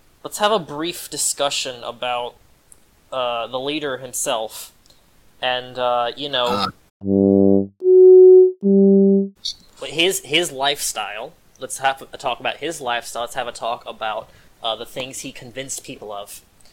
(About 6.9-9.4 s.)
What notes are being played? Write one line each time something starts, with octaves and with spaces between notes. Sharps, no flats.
G2
F#4
G3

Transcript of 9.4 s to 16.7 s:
Uh, his his lifestyle. Let's have a talk about his lifestyle. Let's have a talk about uh, the things he convinced people of.